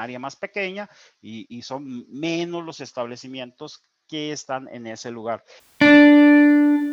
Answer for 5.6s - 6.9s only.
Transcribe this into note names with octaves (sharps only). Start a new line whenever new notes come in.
D4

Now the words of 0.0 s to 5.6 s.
área más pequeña y, y son menos los establecimientos están en ese lugar.